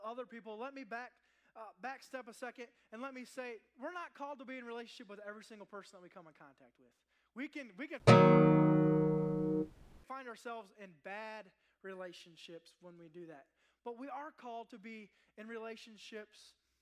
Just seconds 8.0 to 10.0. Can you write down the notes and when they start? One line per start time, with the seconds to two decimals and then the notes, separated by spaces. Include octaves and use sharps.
8.07 D#3 F#3 A#3